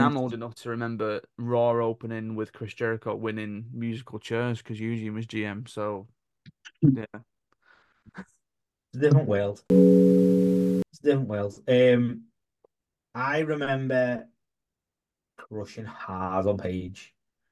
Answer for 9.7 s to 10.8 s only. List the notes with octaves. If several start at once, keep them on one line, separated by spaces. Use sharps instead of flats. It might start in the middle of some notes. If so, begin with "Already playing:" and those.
Already playing: F#3 C#4 G#4 B4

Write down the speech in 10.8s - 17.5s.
It's a different world. Um, I remember crushing hard on Paige